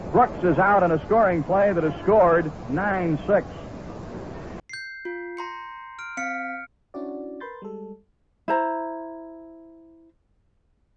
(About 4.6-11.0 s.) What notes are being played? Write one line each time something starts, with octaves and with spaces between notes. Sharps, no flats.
G6 C7
F4
A#5 C6 C#7
F6 D7
C4 F5 F6 B6 C#7
C#4 D4 E4 F#4 D5
A#4 B4 B5 C6 G6 A6
G3 G#3 A4
E4 C5 A#5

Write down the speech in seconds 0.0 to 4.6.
Brooks is out in a scoring play that has scored 9-6.